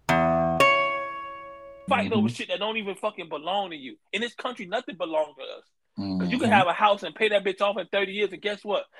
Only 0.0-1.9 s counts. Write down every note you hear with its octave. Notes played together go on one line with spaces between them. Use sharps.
E2
C#5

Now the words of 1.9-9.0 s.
fighting over shit that don't even fucking belong to you. In this country, nothing belongs to us. Because mm-hmm. you can mm-hmm. have a house and pay that bitch off in 30 years, and guess what?